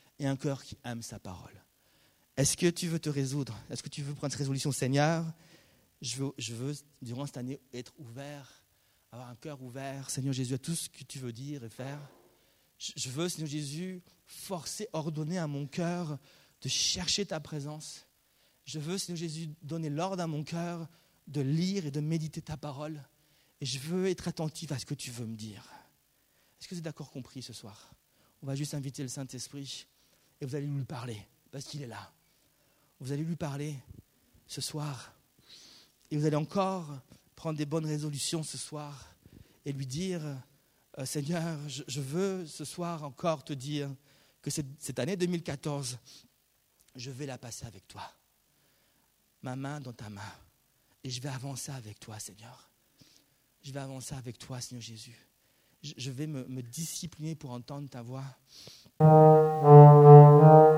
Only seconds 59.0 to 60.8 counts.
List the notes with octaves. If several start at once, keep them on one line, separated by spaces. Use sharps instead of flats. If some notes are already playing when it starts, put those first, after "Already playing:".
Already playing: D#3
D3
D3
D#3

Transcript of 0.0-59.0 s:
et un cœur qui aime sa parole. Est-ce que tu veux te résoudre? Est-ce que tu veux prendre cette résolution, Seigneur? Je veux, je veux, durant cette année, être ouvert, avoir un cœur ouvert, Seigneur Jésus, à tout ce que tu veux dire et faire. Je veux, Seigneur Jésus, forcer, ordonner à mon cœur de chercher ta présence. Je veux, Seigneur Jésus, donner l'ordre à mon cœur de lire et de méditer ta parole. Et je veux être attentif à ce que tu veux me dire. Est-ce que vous êtes d'accord compris ce soir? On va juste inviter le Saint-Esprit et vous allez lui parler, parce qu'il est là. Vous allez lui parler ce soir. Et vous allez encore prendre des bonnes résolutions ce soir et lui dire, euh, Seigneur, je, veux ce soir encore te dire que cette, cette année 2014, je vais la passer avec toi. Ma main dans ta main. Et je vais avancer avec toi, Seigneur. Je vais avancer avec toi, Seigneur Jésus. Je, vais me, discipliner pour entendre ta voix,